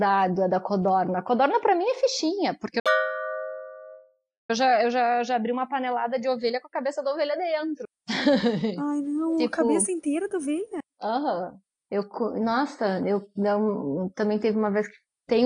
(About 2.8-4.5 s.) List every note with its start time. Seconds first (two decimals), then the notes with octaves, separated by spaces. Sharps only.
2.86 C5 D#5 D6 F6 F#6 A#6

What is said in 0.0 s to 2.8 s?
da, da, da codorna. A codorna pra mim é fichinha, porque